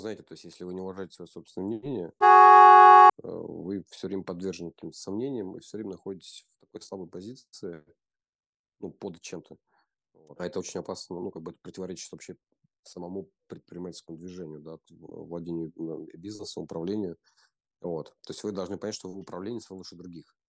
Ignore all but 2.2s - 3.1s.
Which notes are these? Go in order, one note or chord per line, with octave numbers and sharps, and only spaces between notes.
F#4 G#4